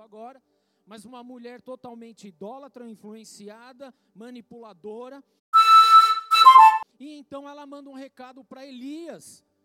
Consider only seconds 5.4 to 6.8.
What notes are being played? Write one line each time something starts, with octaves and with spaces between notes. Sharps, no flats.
E6
E6
C6
A5